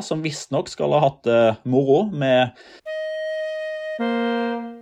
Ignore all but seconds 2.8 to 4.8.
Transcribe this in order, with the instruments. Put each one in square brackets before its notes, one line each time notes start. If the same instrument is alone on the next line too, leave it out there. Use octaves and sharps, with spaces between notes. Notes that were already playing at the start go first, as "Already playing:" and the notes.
[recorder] D#5
[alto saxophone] A#3 [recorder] C5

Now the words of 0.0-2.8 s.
som visstnok skal ha hatt det moro med